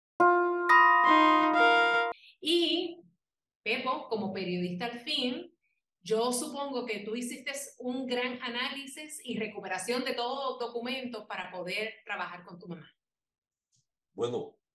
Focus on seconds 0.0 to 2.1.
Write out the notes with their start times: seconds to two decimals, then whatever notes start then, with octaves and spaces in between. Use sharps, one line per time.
0.20 F4
0.69 B5 D#6 A#6
1.05 D#4 C6
1.53 A#4 F5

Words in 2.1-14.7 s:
Y, Pepo, como periodista al fin, yo supongo que tú hiciste un gran análisis y recuperación de todo documento para poder trabajar con tu mamá. Bueno,